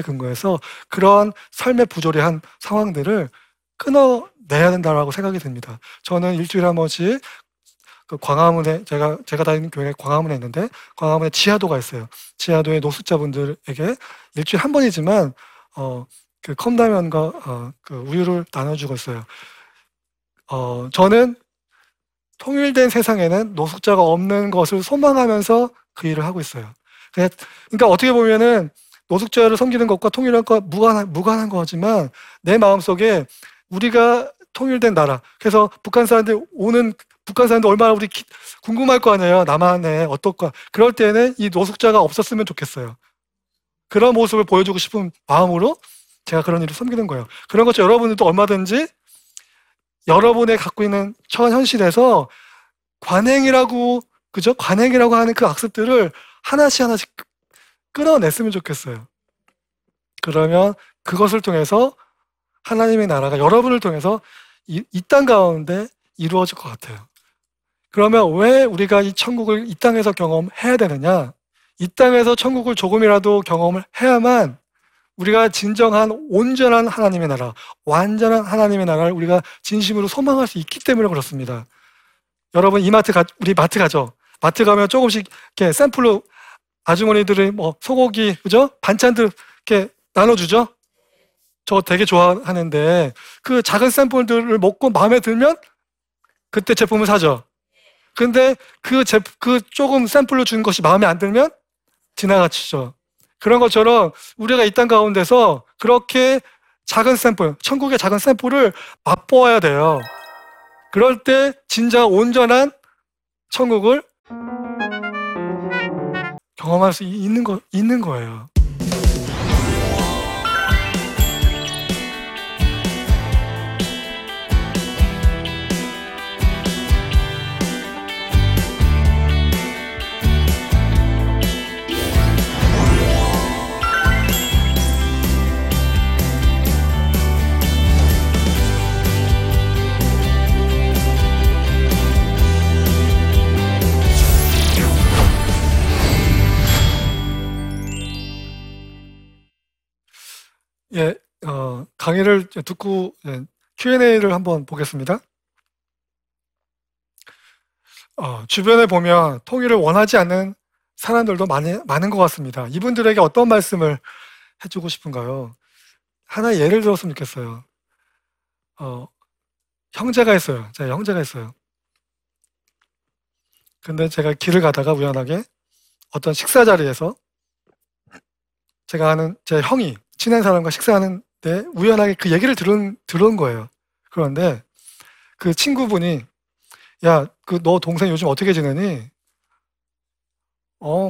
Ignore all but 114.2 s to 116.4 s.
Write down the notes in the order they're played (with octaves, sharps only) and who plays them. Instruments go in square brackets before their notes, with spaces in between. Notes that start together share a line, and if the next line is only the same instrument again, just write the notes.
[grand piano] A#3
A#3
B3
A#3
[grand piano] G#3 [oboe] G#5
[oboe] F#5
F5
D5
[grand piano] F3
F#3
F3
F#3
[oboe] B4
[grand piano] F3 [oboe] A#4
[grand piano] D#3
D3
[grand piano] D3 [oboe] F#4
[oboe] F4